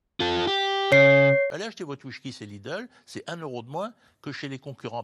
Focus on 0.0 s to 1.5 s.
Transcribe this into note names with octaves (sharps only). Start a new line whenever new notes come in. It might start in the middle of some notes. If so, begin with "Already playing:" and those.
F4 A4
G4
C#3 C#5 C7